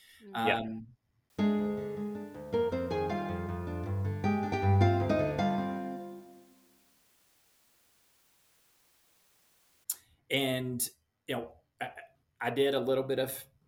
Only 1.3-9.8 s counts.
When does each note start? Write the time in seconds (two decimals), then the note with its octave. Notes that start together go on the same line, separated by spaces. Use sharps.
1.39 G#3 D4 G#4
1.59 D2
1.77 D3
1.97 G#3
2.15 D4
2.34 D2
2.53 F2 A#3 A#4
2.72 F2 C4 C5
2.91 D#3 G#4 G#5
3.09 G3 F4 F5
3.29 F2
3.49 F2
3.67 D4
3.86 G2
4.05 D3
4.24 G#3 G4 G5
4.43 D4
4.52 G4 G5
4.62 G2
4.81 C4 F4 F5
5.00 D2
5.09 D#4 D#5
5.19 D3
5.38 G3 F4 F5
5.58 C4